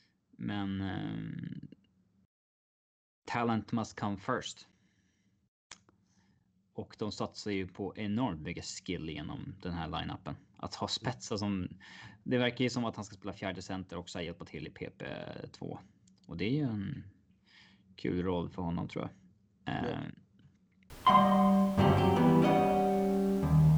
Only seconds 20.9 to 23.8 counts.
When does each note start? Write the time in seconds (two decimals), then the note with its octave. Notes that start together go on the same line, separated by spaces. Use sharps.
21.07 G3 D#5 F#5 C6
21.77 G2 D3 F#3 C4 C#4 G4
21.97 F#3 G4
22.16 E3 G3 B3
22.42 G3 C#4 D#5 F#5
23.43 D#2